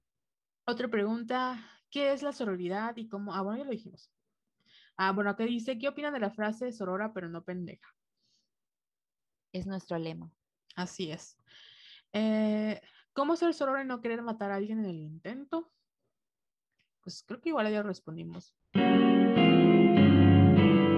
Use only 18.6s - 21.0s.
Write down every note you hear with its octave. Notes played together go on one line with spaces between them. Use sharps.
G3 A#3 C#4 F#4
E3 G#3 C4 F4
G2 D3 F3 G#3 C#4
D3 G3 B3 E4 A4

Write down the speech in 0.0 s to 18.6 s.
otra pregunta, ¿qué es la sororidad y cómo? Ah, bueno, ya lo dijimos. Ah, bueno, acá dice, ¿qué opinan de la frase sorora pero no pendeja? es nuestro lema. Así es. Eh, ¿cómo ser sorora y no querer matar a alguien en el intento? Pues creo que igual ya respondimos.